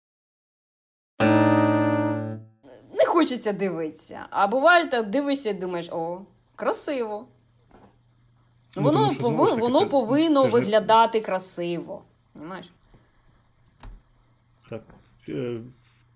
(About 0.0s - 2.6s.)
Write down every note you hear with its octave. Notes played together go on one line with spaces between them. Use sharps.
A2 D4 D#4